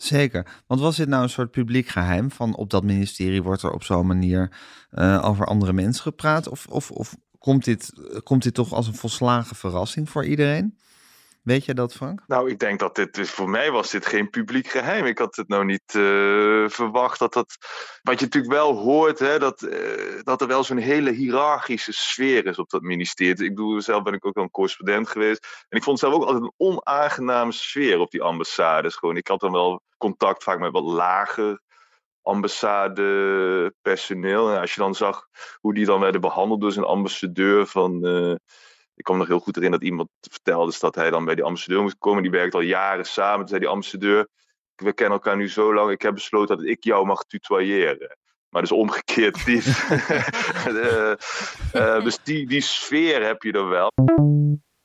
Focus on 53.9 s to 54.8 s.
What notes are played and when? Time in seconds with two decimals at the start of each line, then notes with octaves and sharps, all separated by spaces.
53.98 C3
54.08 E4
54.18 D3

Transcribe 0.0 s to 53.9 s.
Zeker. Want was dit nou een soort publiek geheim van op dat ministerie wordt er op zo'n manier uh, over andere mensen gepraat? Of, of, of komt, dit, komt dit toch als een volslagen verrassing voor iedereen? Weet jij dat, Frank? Nou, ik denk dat dit, voor mij was dit geen publiek geheim. Ik had het nou niet uh, verwacht dat dat. Wat je natuurlijk wel hoort, hè, dat, uh, dat er wel zo'n hele hiërarchische sfeer is op dat ministerie. Ik bedoel, zelf ben ik ook al een correspondent geweest. En ik vond zelf ook altijd een onaangename sfeer op die ambassades. Gewoon, ik had dan wel contact vaak met wat lager ambassadepersoneel. En als je dan zag hoe die dan werden behandeld door zijn ambassadeur van. Uh, ik me nog heel goed erin dat iemand vertelde dat hij dan bij die ambassadeur moest komen. Die werkt al jaren samen. Toen zei die ambassadeur, we kennen elkaar nu zo lang. Ik heb besloten dat ik jou mag tutoyeren. Maar dus omgekeerd dief. uh, uh, dus die, die sfeer heb je er wel.